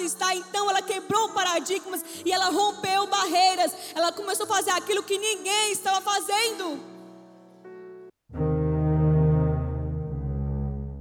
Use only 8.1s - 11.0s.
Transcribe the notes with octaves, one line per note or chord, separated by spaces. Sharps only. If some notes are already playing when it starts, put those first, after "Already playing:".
D#2 C3 D#3
C#2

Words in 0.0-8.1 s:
estar, então ela quebrou paradigmas e ela rompeu barreiras. Ela começou a fazer aquilo que ninguém estava fazendo.